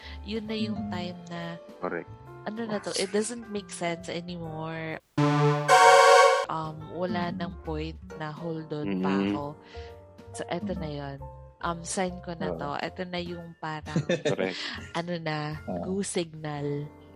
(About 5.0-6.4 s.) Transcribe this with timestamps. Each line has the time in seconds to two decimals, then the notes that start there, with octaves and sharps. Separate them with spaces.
5.18 D3
5.68 A#4 C5 C#5 F#5 C#6 G6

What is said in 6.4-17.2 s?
Um, wala Mm. nang point na hold on pa Mm. ako. So, eto na yon Um, sign ko na to. Eto na yung parang, ano na, go signal.